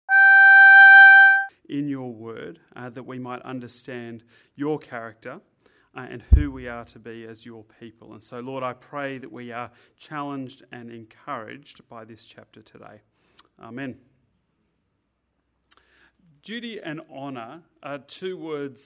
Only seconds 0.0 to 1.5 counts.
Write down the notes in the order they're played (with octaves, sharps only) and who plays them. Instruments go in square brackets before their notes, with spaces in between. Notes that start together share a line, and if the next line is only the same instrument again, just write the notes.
[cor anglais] G5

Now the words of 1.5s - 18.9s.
in your word, uh, that we might understand your character and who we are to be as your people. And so, Lord, I pray that we are challenged and encouraged by this chapter today. Amen. Duty and honour are two words